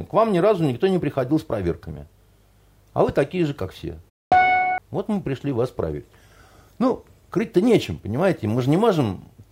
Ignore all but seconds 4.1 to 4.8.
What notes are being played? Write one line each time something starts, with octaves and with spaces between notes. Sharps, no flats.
F#5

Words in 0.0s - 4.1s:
К вам ни разу никто не приходил с проверками а вы такие же, как все.